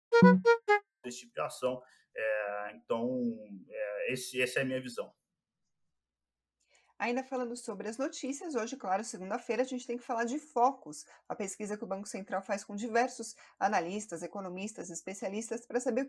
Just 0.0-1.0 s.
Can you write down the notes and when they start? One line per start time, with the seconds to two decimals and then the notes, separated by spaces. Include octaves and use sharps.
0.12 A#4
0.22 F#3 B4
0.44 A#4
0.67 G#4